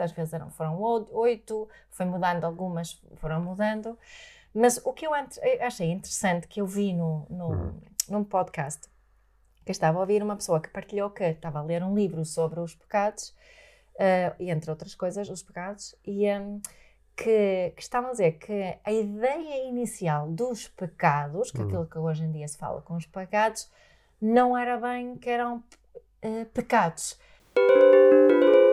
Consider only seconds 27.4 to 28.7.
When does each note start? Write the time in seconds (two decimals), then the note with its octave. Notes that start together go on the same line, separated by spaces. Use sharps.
27.57 G4 B4
27.69 C5
27.75 D4
27.81 C5
27.93 G4
28.12 D4
28.30 F4 B4
28.42 C5
28.47 G#4
28.54 C5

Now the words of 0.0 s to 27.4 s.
às vezes eram, foram oito, foi mudando algumas, foram mudando. Mas o que eu achei interessante, que eu vi no, no, uhum. num podcast, que estava a ouvir uma pessoa que partilhou que estava a ler um livro sobre os pecados, uh, e entre outras coisas, os pecados, e um, que, que estavam a dizer que a ideia inicial dos pecados, que uhum. aquilo que hoje em dia se fala com os pecados, não era bem que eram uh, pecados